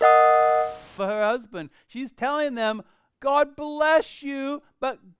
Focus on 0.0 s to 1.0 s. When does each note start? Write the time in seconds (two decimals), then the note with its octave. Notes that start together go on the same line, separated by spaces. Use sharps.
0.01 A#4 D#5 F#5 D#6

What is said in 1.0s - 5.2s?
her husband. She's telling them, God bless you, but